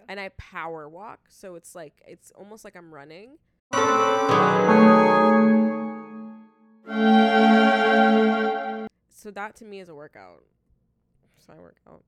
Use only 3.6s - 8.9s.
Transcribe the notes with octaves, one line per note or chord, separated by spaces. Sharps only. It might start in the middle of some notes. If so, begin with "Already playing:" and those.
C4 C#4 A4 B5 D6 F#6
D#3 F#3 G#4 B4
A3 C#5 G#5
A3 C#4 F5 G5